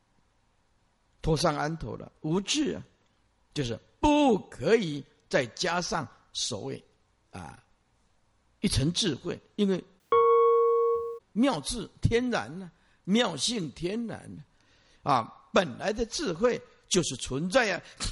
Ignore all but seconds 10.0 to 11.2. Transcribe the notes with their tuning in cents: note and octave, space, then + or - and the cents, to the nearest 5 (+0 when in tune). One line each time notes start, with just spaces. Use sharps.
A#4 -5 C#6 +0